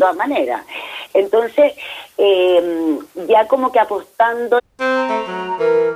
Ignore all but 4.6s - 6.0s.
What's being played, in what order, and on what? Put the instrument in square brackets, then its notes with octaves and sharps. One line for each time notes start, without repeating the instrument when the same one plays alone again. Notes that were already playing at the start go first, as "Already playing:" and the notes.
[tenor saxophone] C4
[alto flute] A#5
[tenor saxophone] A3
F#3
[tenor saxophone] E3 [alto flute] A#4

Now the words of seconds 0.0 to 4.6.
todas maneras. Entonces, eh, ya como que apostando